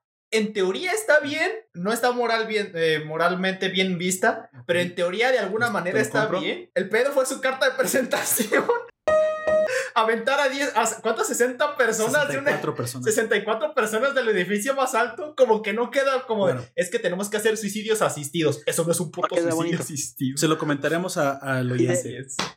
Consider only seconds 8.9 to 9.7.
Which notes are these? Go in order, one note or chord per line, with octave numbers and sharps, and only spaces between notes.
D#5
D#5